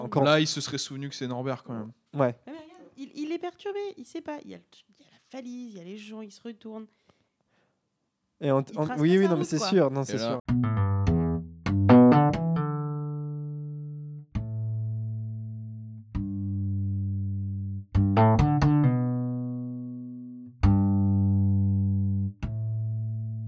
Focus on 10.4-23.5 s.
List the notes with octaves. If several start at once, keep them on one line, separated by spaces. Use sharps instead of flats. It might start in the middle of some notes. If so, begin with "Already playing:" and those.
B2
A2
G2
E2
G2
B2
D3
E3
D3
A2
G2
G2
A2
D3
D3
B2
G2
A2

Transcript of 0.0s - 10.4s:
encore- Là, il se serait souvenu que c'est Norbert quand même. Ouais. Ouais, il, il est perturbé, il sait pas. Il y, a le- il y a la valise, il y a les gens, il se retourne. Et oui, oui, non, mais c'est sûr. Non, Et c'est là, sûr.